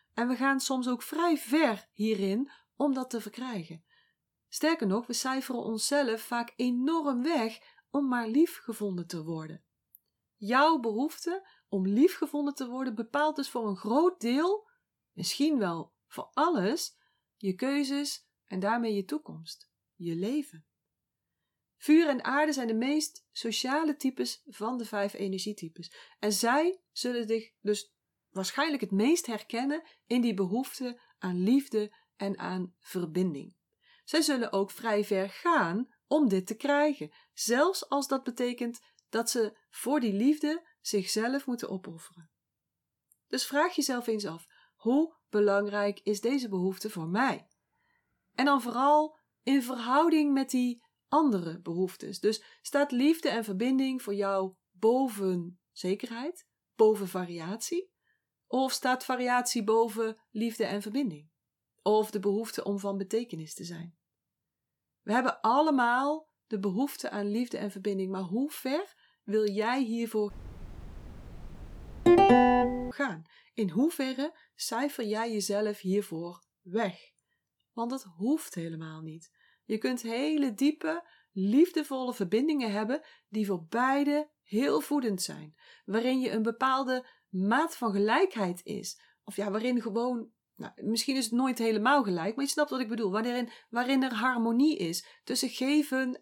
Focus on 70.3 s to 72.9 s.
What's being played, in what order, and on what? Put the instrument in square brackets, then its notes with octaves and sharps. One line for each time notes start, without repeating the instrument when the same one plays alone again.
[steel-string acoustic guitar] F4
G4
B3